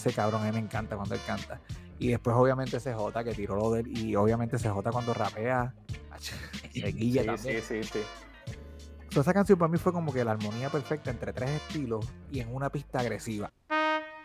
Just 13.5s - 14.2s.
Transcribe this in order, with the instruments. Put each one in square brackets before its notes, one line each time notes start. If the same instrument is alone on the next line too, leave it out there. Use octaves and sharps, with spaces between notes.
[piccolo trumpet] D#4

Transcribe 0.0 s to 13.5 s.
ese cabrón a mí me encanta cuando él canta. Y después, obviamente, CJ, que tiró lo de él. Y obviamente, CJ cuando rapea, se guilla Sí, también. sí, sí, sí. So, esa canción para mí fue como que la armonía perfecta entre tres estilos y en una pista agresiva.